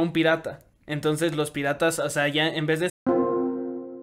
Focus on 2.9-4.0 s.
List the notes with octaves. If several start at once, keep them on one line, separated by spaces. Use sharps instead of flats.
C4 F4 A#4